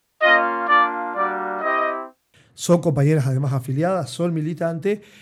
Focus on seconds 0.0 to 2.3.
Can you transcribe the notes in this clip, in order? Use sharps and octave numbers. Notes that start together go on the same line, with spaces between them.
A#3 C#4 F4 D#5
A#3 D4 F4 D5
G3 A#3 D4 F#4 D5
C4 E4 G4 D#5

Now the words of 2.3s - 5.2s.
son compañeras además afiliadas, son militantes